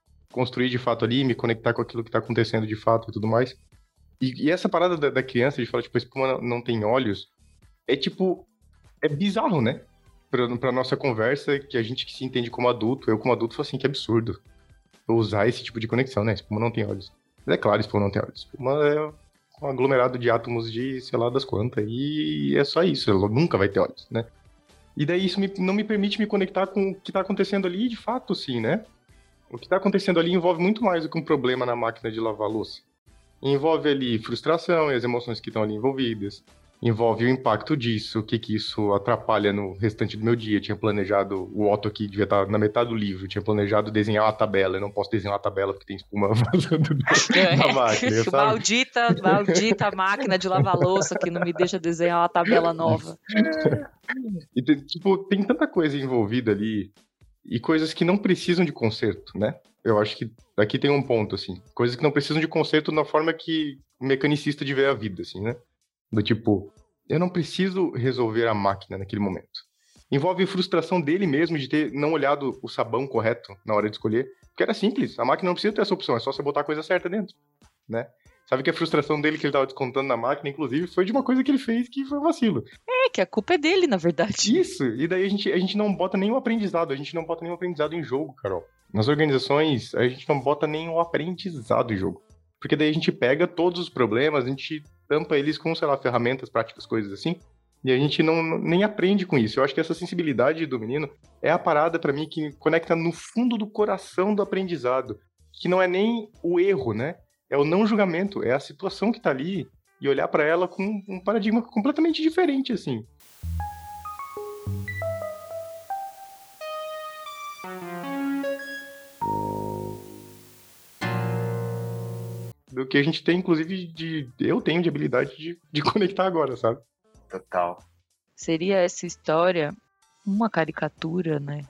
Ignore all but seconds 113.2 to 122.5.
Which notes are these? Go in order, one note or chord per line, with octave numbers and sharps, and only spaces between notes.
E2
G#5
D#6
C#6
G#4
G2
B6
E5
D#5
E5
G5
D#5
D6
F#3
F3
C#4
C#5
G#6
G#1 A#5
A#2 F3 F#3 C6